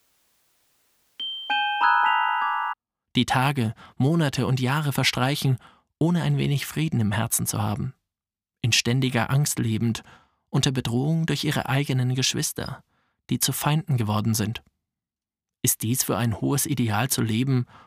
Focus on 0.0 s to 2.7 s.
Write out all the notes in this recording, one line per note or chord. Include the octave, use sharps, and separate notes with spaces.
G7
G#5 G6 D#7 E7 G7
A#5 B5 D#6 E6 F#6 G#6
A5 B6 F7
D6 G#6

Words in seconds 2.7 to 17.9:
Die Tage, Monate und Jahre verstreichen, ohne ein wenig Frieden im Herzen zu haben, in ständiger Angst lebend, unter Bedrohung durch ihre eigenen Geschwister, die zu Feinden geworden sind. Ist dies für ein hohes Ideal zu leben